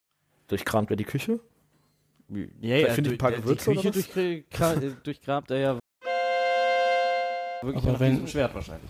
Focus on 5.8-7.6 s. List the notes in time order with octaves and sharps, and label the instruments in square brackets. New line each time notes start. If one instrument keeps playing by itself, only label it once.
[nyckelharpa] C5 F5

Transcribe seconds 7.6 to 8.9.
wirklich Aber nach wenn- Schwert wahrscheinlich.